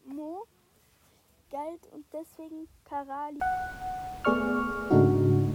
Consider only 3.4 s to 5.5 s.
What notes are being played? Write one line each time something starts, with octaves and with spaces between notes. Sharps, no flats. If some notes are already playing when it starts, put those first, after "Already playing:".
F#5
A3 B3 G#4 D5 C#6 F6
G#2 C#3 A3 D4 D#4 F#4